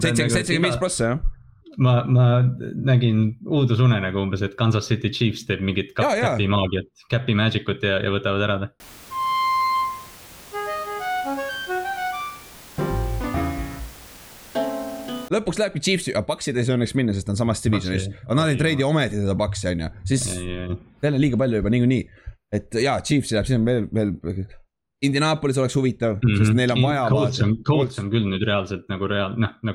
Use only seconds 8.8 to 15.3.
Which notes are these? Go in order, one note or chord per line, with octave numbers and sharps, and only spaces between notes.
C6
G#4
D#5
G#4
F#5
C#4
C#5
G6
F#4
G5
F#5
D6
D#3 F3 G3 C4
G#1 A2
B3 D4
E2 C#3 E3 D#6
A#1
A3 C4 C#4
B3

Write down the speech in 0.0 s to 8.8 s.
seitsekümmend viis prossa jah. ma, ma nägin uudusunenägu umbes, et Kansas City Chiefs teeb mingit. Capi maagiat, Capi magic ut ja, ja võtavad ära ta.